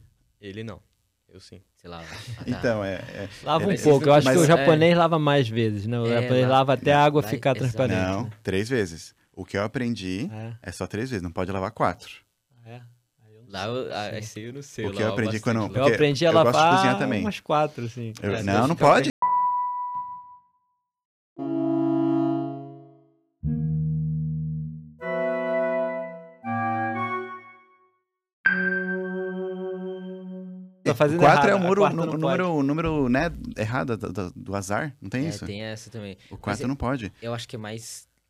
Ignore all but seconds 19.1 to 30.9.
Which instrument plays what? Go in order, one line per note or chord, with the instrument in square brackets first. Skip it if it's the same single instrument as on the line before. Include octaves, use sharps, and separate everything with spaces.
[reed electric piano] B5
[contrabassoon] C#3 [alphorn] E4
[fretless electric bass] D#2 D#3 F#3 A#3
[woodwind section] F3 B3 F#4 B4 E5
A2 A#3 G5
F#4 C#6
[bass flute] F#3 [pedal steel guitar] G6